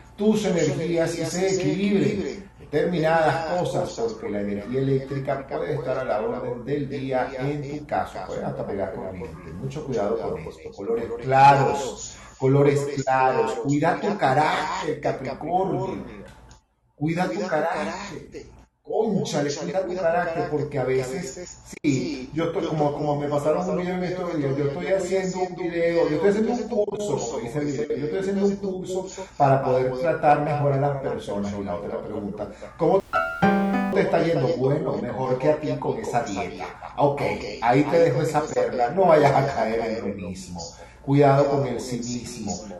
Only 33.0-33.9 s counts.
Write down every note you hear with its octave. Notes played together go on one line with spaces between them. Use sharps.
E5 F#5 E6 F6
F3 G3 G#3 G5
B3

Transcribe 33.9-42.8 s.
te está yendo? Bueno, mejor que a ti con esa dieta. Ok, ahí te dejo esa perla, no vayas a caer en lo mismo. Cuidado con el cinismo,